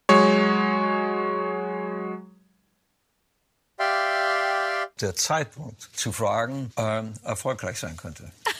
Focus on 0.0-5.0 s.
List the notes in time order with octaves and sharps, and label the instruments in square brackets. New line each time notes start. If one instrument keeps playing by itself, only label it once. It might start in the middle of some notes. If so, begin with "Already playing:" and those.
[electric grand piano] F#3 G#3 C#5
[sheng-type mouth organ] G4 D5 E5 F5 G5 C6